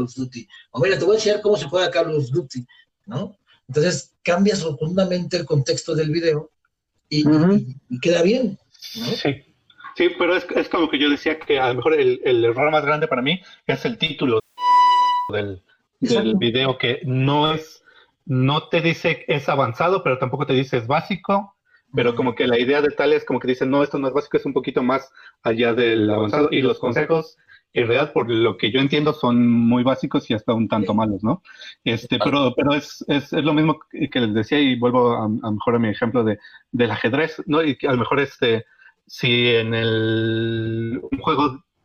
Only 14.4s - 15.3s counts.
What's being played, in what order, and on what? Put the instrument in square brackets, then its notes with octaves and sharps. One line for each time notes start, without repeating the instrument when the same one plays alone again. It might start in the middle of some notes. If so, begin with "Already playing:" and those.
[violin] B5